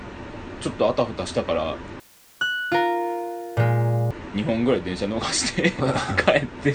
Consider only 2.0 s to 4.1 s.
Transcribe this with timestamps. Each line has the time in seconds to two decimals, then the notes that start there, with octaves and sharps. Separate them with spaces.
2.41 F#6
2.72 F4 A#4
3.57 A#2 G#3